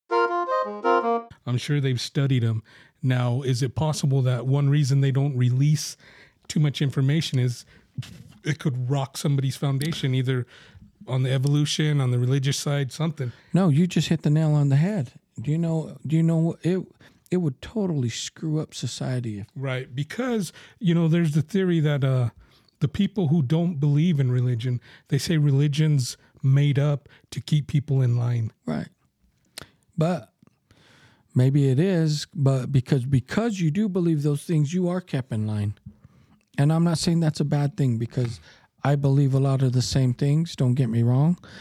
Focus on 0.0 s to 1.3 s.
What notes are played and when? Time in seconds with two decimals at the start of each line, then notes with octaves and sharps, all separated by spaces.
0.11 F4 A#4 F5
0.29 F4
0.47 C5 D#5
0.65 G#3
0.84 C4 F4 A#4
1.02 A#3